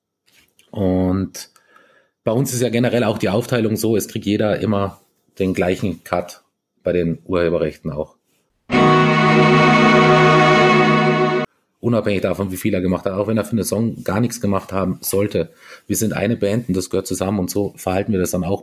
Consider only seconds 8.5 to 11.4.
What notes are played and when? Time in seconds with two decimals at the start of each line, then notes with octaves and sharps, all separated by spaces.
8.71 D#3 A3 B3 F#4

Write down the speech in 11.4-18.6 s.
Unabhängig davon, wie viel er gemacht hat, auch wenn er für einen Song gar nichts gemacht haben sollte. Wir sind eine Band und das gehört zusammen und so verhalten wir das dann auch